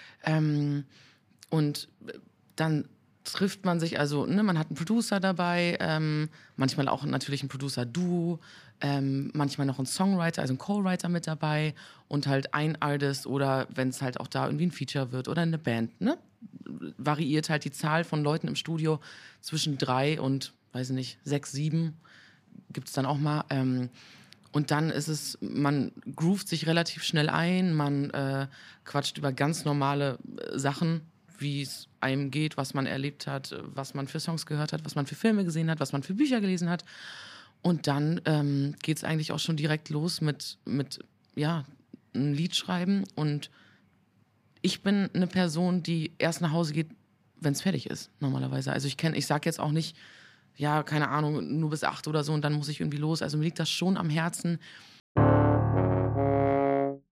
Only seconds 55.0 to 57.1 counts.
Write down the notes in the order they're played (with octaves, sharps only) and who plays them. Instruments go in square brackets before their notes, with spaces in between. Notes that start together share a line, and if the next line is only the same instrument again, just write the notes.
[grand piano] D1 C4 [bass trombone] D3
[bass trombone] F#2
C#3